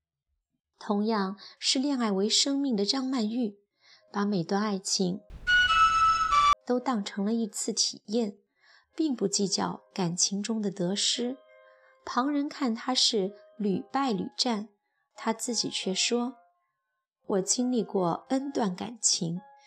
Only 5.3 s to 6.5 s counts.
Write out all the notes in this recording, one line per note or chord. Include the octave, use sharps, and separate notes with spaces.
F#6
E6
D6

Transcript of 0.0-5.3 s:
同样是恋爱为生命的张曼玉，把每段爱情。